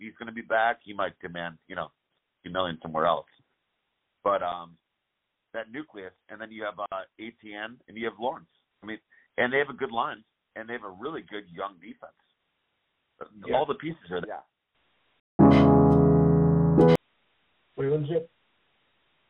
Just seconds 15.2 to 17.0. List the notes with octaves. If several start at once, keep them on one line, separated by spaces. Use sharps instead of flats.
E2 C#3 E3 G#3 C#4
E3 B3 G#4 B4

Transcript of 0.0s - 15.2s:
he's going to be back. He might demand you know a million somewhere else. But um, that nucleus, and then you have uh, Etienne and you have Lawrence. I mean, and they have a good line, and they have a really good young defense. Yeah. All the pieces are there. yeah.